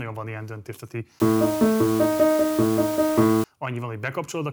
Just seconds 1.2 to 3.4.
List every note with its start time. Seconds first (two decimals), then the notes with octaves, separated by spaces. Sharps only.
1.21 A2
1.41 D#4
1.61 A3
1.80 A2
2.00 D#4
2.19 D#4
2.39 D#4
2.58 A2
2.78 D#4
2.98 D#4
3.17 A2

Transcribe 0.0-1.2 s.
nagyon van ilyen döntés, tehát